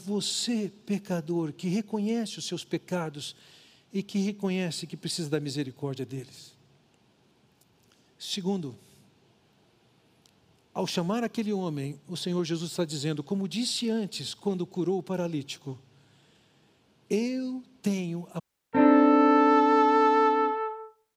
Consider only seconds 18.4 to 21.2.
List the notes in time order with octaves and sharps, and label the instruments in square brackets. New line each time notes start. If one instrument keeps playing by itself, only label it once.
[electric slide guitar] C4 D4 D#4 [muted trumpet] A4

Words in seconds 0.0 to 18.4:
você, pecador, que reconhece os seus pecados e que reconhece que precisa da misericórdia deles. Segundo, ao chamar aquele homem, o Senhor Jesus está dizendo, como disse antes, quando curou o paralítico: Eu tenho a